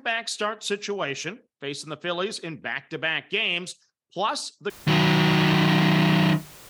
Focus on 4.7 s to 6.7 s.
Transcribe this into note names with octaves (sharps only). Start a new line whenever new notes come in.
D#3 F#3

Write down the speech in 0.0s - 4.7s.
back start situation, facing the Phillies in back to back games, plus the